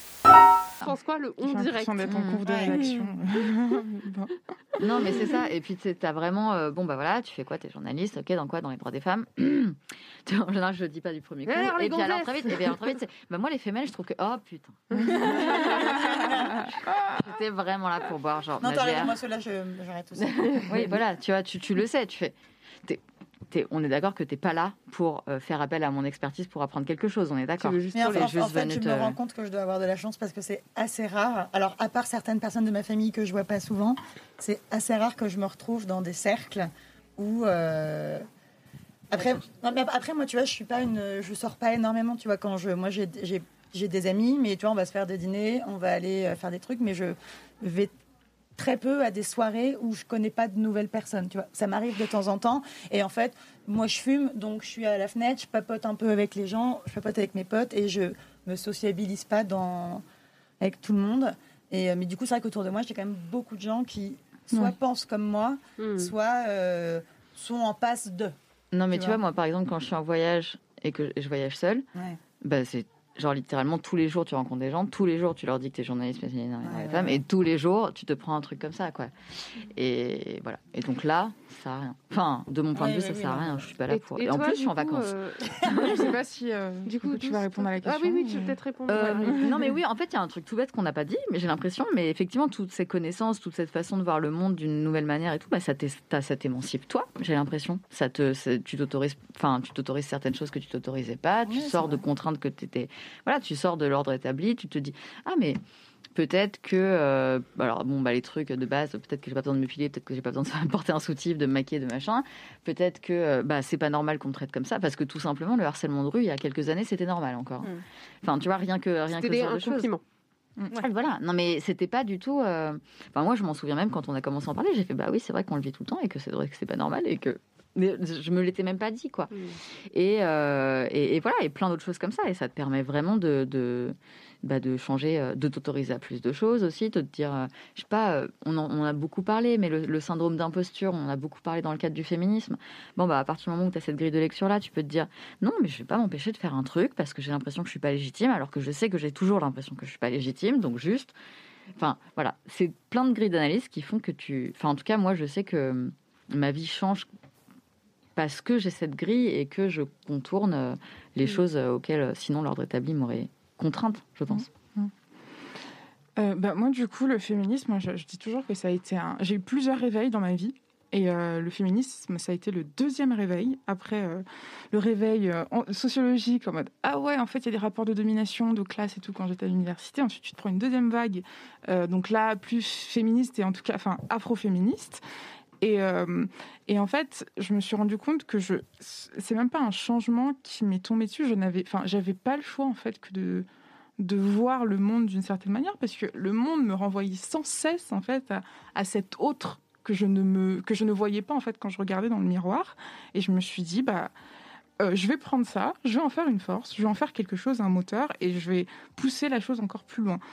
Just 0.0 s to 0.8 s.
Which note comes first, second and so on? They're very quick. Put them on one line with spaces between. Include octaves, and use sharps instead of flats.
E6 F#5 A#5